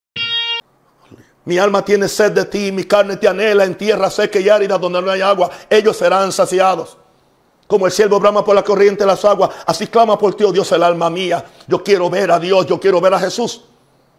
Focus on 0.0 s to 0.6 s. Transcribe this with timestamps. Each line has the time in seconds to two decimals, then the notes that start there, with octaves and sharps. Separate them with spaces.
0.17 A#4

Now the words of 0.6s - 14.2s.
Mi alma tiene sed de ti, mi carne te anhela en tierra seca y árida donde no hay agua. Ellos serán saciados. Como el siervo brama por la corriente de las aguas, así clama por ti, oh Dios, el alma mía. Yo quiero ver a Dios, yo quiero ver a Jesús.